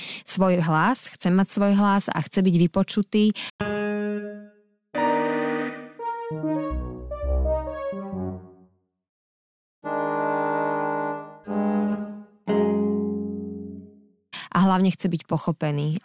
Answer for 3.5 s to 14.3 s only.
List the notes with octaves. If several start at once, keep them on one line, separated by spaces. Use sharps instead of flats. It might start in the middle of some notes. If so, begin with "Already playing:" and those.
G#3
D#3 B3 D4 D#4 D5 A#5
A#4
A#4
D#3
D#4
C#5
B1
D5
C2
D#4
C#5
G3
F#2
D#3 G#3 D4
G2 G#3
F#2 G#3